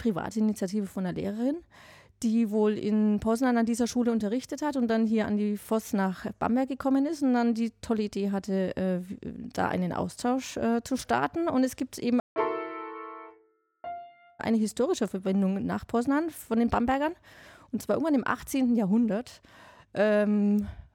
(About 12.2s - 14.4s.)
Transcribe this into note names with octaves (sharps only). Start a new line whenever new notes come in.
E4 F#4 A4 A#4 A5 C6
F5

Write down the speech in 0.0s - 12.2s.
private Initiative von einer Lehrerin, die wohl in Poznan an dieser Schule unterrichtet hat und dann hier an die Voss nach Bamberg gekommen ist und dann die tolle Idee hatte, äh, da einen Austausch äh, zu starten. Und es gibt eben